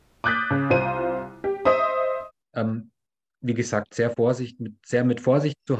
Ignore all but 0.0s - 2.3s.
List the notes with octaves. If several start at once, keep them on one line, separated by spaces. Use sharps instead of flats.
D6 D#6 F#6 G6 A6 B6
C#3
C2 F4 C5 D#7
G4
C5 D#5 E5 D#6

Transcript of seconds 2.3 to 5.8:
Ähm, wie gesagt, sehr, Vorsicht, mit, sehr mit Vorsicht zu